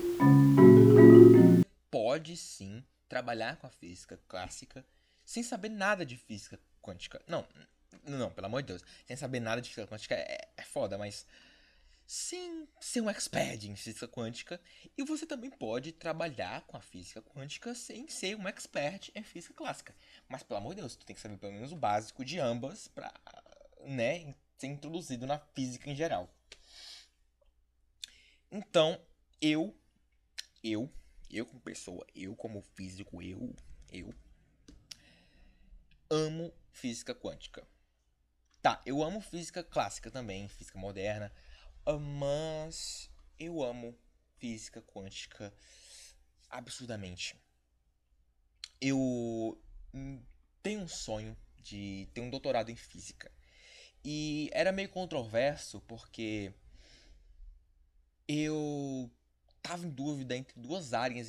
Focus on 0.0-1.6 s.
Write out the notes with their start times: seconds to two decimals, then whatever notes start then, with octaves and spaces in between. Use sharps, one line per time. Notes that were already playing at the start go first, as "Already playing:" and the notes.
Already playing: F4
0.20 C#3 G#3 C#4
0.58 A#2 F#3 A#3 C#4 F#4
0.77 G#4
0.90 F#4
0.96 A#2 F#3 A#3 C#4 F4
1.10 F4
1.15 F#4
1.34 F3 G#3 C4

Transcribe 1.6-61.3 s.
pode sim trabalhar com a física clássica sem saber nada de física quântica. Não, não, pelo amor de Deus. Sem saber nada de física quântica é, é foda, mas sem ser um expert em física quântica. E você também pode trabalhar com a física quântica sem ser um expert em física clássica. Mas pelo amor de Deus, tu tem que saber pelo menos o básico de ambas para, né, ser introduzido na física em geral. Então, eu, eu, eu como pessoa, eu como físico, eu, eu amo física quântica. Tá, eu amo física clássica também, física moderna, mas eu amo física quântica absurdamente. Eu tenho um sonho de ter um doutorado em física. E era meio controverso porque eu tava em dúvida entre duas áreas